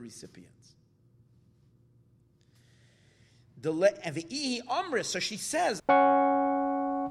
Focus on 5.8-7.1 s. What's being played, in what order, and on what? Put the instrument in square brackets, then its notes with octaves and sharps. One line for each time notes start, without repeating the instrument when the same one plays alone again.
[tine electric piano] C#4 F#5 C#6